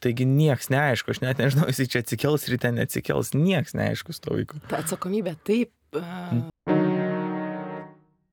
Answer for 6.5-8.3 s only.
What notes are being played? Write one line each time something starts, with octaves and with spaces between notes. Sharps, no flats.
D3 D#3 F#3 D#4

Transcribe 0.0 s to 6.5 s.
Taigi nieks neaišku, aš net nežinau, jis čia atsikels ryte, neatsikels, nieks neaišku su to vaiku. Ta atsakomybė taip. Uh,